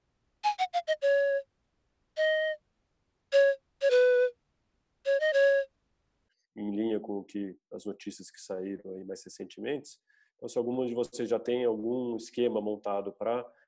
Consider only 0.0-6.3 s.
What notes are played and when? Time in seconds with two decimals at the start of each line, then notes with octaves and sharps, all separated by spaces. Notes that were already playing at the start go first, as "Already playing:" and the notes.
0.44 G#5
0.59 F#5
0.73 F5
0.88 D#5
1.02 C#5
2.17 D#5
3.33 C#5
3.82 C#5
3.90 B4
5.06 C#5
5.20 D#5
5.33 C#5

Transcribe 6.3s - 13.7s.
em linha com o que as notícias que saíram aí mais recentemente. Então, se algum de vocês já tem algum esquema montado para